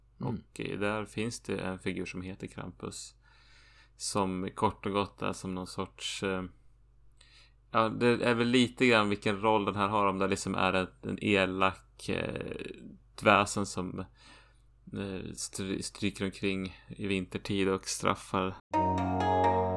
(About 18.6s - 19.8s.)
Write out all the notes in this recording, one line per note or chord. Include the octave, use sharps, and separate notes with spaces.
F#2 D#4
A#3
G#4
A#3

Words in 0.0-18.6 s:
Mm. Och eh, där finns det en figur som heter Krampus. Som kort och gott är som någon sorts... Eh, ja, det är väl lite grann vilken roll den här har. Om det liksom är en elak eh, väsen som eh, stry- stryker omkring i vintertid och straffar